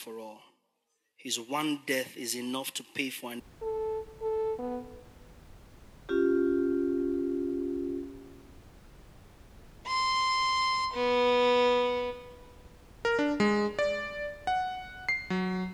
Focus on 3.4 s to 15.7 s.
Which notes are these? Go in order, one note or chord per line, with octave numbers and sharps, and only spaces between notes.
A4
A4
B3
C#4 F4 G4
C6
B3
A#4
D4
G#3
D5
F#5
C7
F#3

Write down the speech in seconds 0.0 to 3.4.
for all. His one death is enough to pay for an